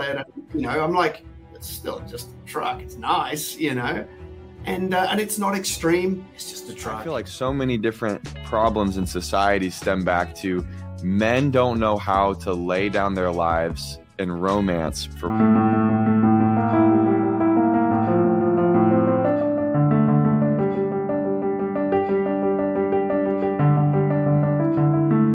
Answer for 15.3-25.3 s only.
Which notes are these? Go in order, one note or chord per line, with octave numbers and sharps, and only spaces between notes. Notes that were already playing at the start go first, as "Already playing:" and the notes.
Already playing: A2
A3
A2
A3
A2
A3
A2
A2
A#3
E4
G3
G3
G3
E4
A#3
A#3
A2
F3
A2
F3
F3
A2
C4
C4
D4
D4
D4
D3
A3
D3
A3
D4
G3
G3
G3
D4
G3
G3
G3
D4
G4
G3
D4
G3
D4
G3
G4
D4
G3
G4
D3
D3
G3
D4
D3
D4
E4
D3
E4
A3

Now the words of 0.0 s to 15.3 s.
it. And, you know, I'm like, it's still just a truck. It's nice, you know, and uh, and it's not extreme. It's just a truck. I feel like so many different problems in society stem back to men don't know how to lay down their lives and romance for